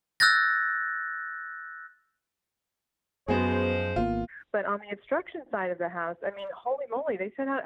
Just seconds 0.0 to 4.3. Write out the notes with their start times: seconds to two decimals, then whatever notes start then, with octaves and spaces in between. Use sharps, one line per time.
0.20 E6 F#6 G6 A6 A#6
3.28 F#2 F3 G#3 B3 F#4 G#4 C5
3.96 G#1 A#3 B3 F4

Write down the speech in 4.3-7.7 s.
But on the obstruction side of the House, I mean, holy moly, they set out